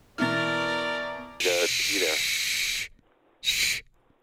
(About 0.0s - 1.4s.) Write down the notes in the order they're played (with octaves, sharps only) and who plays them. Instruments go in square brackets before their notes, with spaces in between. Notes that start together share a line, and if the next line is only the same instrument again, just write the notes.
[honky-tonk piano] B2 E3 [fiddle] A#4 [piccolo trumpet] D5 [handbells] F6 A6